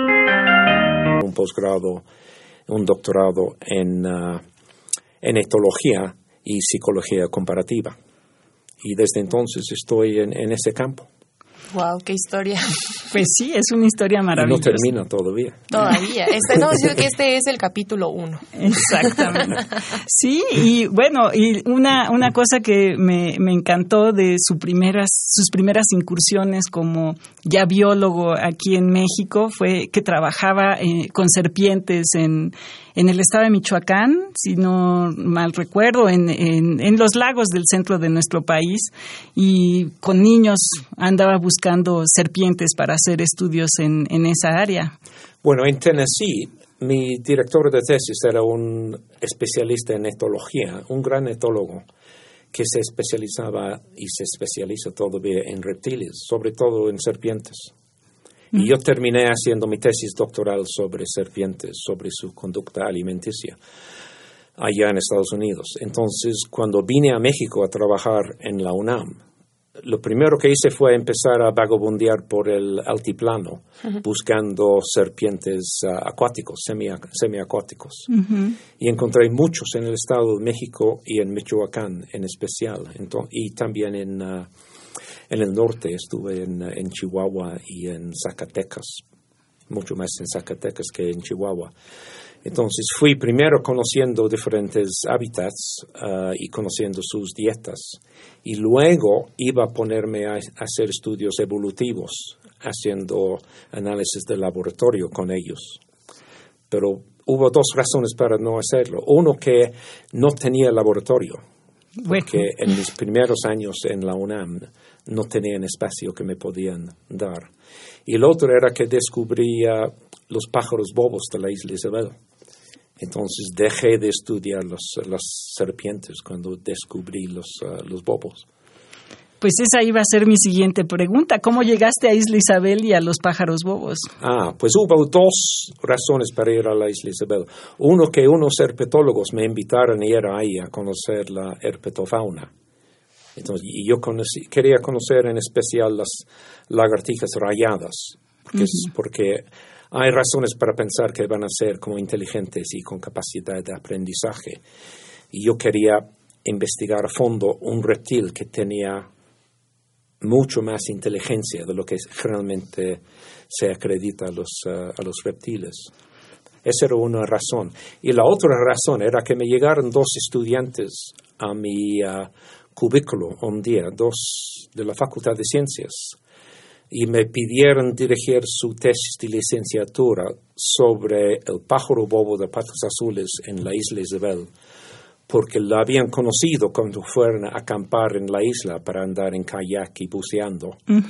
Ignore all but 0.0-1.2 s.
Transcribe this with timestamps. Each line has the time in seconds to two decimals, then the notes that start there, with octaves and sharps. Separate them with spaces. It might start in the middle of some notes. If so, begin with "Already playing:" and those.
Already playing: C4
0.08 G#4
0.27 G3 G5
0.47 F5
0.67 D#2 D#5
1.06 D#3